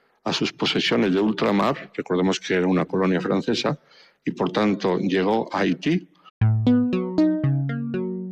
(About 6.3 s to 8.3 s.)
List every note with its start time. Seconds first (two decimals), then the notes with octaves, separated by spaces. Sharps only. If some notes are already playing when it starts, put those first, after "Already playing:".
6.41 A2
6.67 B3
6.93 F#3
7.18 D#4
7.44 C#3
7.69 A#3
7.94 F#3